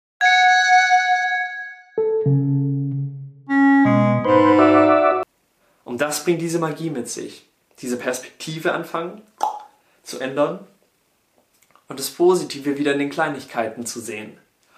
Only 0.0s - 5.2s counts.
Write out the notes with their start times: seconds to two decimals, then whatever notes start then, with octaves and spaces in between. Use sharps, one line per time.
0.21 F#5 G#6 C#7
1.98 A4
2.26 C#3
3.49 C#4
3.85 B2 G#3
4.24 G#2 B4 C5
4.59 F#4 D5 E5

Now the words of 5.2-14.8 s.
Und das bringt diese Magie mit sich diese Perspektive anfangen zu ändern und das Positive wieder in den Kleinigkeiten zu sehen.